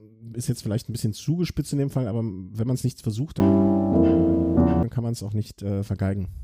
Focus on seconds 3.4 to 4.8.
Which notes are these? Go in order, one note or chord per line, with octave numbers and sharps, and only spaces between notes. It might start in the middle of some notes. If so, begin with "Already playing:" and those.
Already playing: G2 G3 C#4 E4
F2 E3 A#3 E4
E2 C#3 F3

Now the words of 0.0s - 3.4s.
Ist jetzt vielleicht ein bisschen zugespitzt in dem Fall, aber wenn man es nicht versucht,